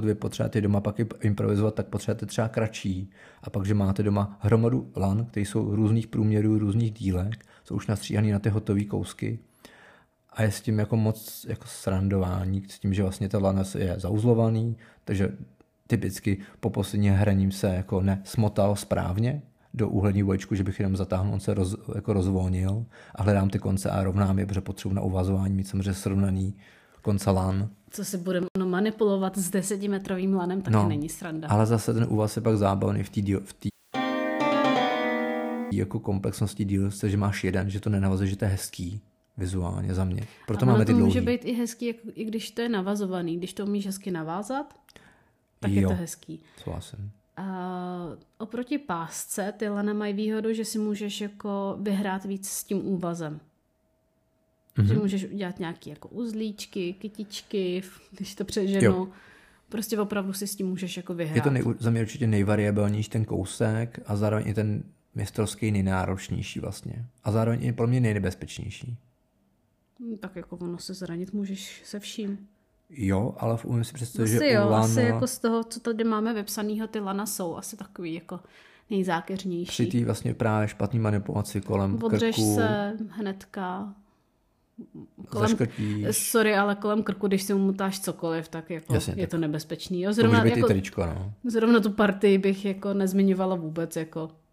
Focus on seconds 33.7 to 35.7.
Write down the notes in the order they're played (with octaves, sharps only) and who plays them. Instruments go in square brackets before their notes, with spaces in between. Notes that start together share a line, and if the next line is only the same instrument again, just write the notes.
[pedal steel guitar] A#3 D#4 G4 [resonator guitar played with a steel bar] C4
[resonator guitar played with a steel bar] D4
C#4
C4
[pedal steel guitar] A#3 D#4 G4 [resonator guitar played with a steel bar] B3